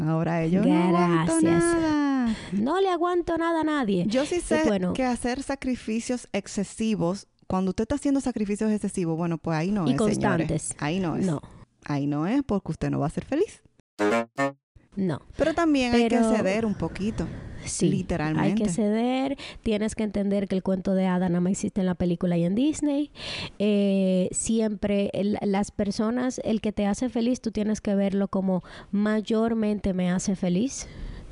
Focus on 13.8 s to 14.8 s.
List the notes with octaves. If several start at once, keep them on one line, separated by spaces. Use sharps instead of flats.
G#2
A#2
C#3